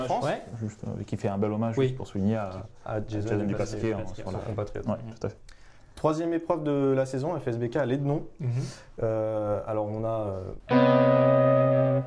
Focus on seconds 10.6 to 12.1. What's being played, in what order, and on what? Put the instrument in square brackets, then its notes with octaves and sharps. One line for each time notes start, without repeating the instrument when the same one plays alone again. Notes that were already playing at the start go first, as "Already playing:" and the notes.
[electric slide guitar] C3 [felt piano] B3 [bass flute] C#5 [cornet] D#5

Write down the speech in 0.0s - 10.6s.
France, Ouais. Juste, euh, qui fait un bel hommage Oui. juste pour souligner à, à Jason, Jason hein, Dupasquier, sur son compatriote. Ouais, tout à fait. Troisième épreuve de la saison, FSBK à Lednon. Mhm. Euh, alors on a euh,